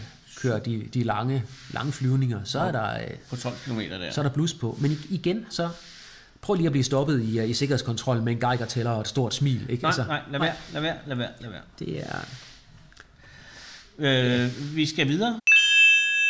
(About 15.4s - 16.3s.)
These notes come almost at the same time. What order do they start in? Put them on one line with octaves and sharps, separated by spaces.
E7 G#6 G7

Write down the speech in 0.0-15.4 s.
kører de, de lange, lange flyvninger, så er der, øh, På 12 km der. så er der blus på. Men igen, så prøv lige at blive stoppet i, øh, i sikkerhedskontrol med en Geiger tæller og et stort smil. Ikke? Nej, nej, lad være, lad være, lad være, lad være. Det er, Øh, vi skal videre.